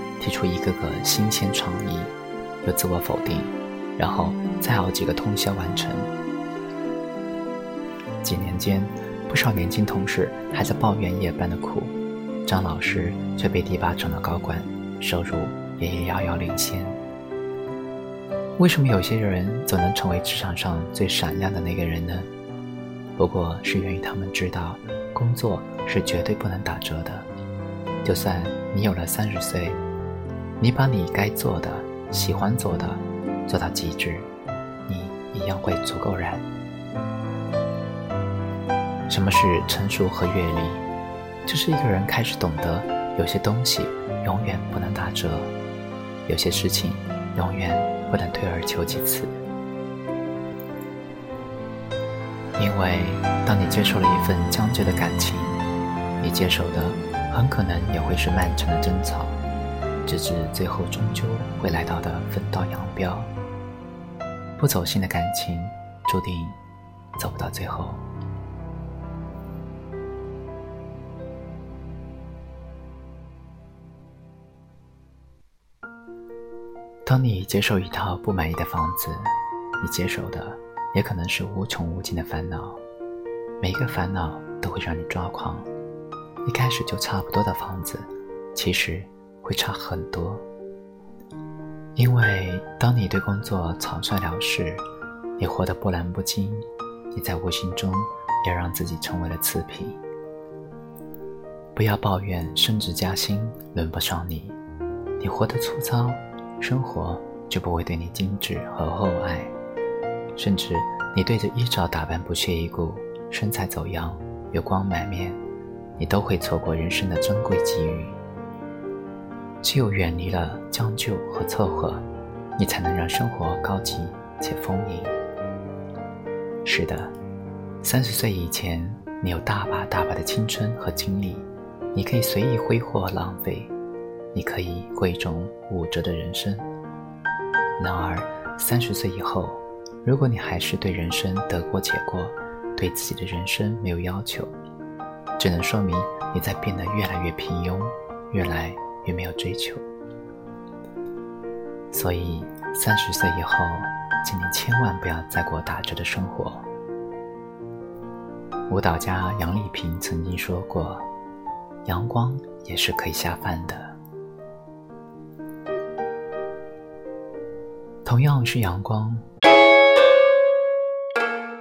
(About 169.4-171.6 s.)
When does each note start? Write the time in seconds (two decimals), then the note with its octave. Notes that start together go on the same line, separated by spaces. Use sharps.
169.44 E4 G#4 A4 C#5
169.96 D4 C5 D5
171.16 A#3 A4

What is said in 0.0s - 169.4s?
提出一个个新鲜创意，又自我否定，然后再熬几个通宵完成。几年间，不少年轻同事还在抱怨夜班的苦，张老师却被提拔成了高管。收入也遥遥领先。为什么有些人总能成为职场上最闪亮的那个人呢？不过是源于他们知道，工作是绝对不能打折的。就算你有了三十岁，你把你该做的、喜欢做的做到极致，你一样会足够燃。什么是成熟和阅历？就是一个人开始懂得有些东西。永远不能打折，有些事情永远不能退而求其次。因为当你接受了一份将就的感情，你接受的很可能也会是漫长的争吵，直至最后终究会来到的分道扬镳。不走心的感情，注定走不到最后。当你接受一套不满意的房子，你接受的也可能是无穷无尽的烦恼。每一个烦恼都会让你抓狂。一开始就差不多的房子，其实会差很多。因为当你对工作草率了事，你活得波澜不惊，你在无形中也让自己成为了次品。不要抱怨升职加薪轮不上你，你活得粗糙，生活就不会对你精致和厚爱。甚至你对着衣着打扮不屑一顾，身材走样，油光满面，你都会错过人生的珍贵机遇。只有远离了将就和凑合，你才能让生活高级且丰盈。是的，三十岁以前，你有大把大把的青春和精力，你可以随意挥霍浪费，你可以过一种五折的人生。然而，三十岁以后，如果你还是对人生得过且过，对自己的人生没有要求，只能说明你在变得越来越平庸，越来。越没有追求，所以三十岁以后，请你千万不要再过打折的生活。舞蹈家杨丽萍曾经说过：“阳光也是可以下饭的。”同样是阳光，